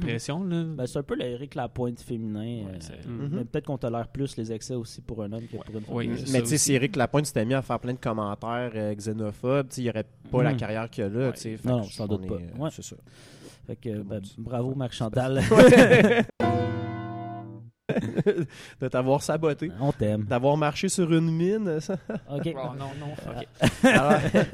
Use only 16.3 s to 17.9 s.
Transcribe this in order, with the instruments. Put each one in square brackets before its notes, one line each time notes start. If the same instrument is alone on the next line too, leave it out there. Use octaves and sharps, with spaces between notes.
[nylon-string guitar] G2 B3 E4 [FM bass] A#2 [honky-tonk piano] F4 B4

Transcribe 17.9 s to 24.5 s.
de t'avoir saboté. On t'aime. D'avoir marché sur une mine. ça. OK. Oh, non, non, ok. Alors,